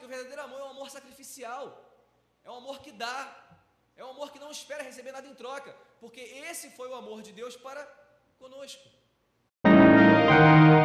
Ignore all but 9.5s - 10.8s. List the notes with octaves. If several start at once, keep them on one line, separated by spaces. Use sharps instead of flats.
A2 E3 G3 C#4 D#4 A#6
A#4 D#5 F5
D#3 F#5 G5 C6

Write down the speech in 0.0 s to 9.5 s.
o verdadeiro amor é um amor sacrificial. É um amor que dá. É um amor que não espera receber nada em troca. Porque esse foi o amor de Deus para conosco.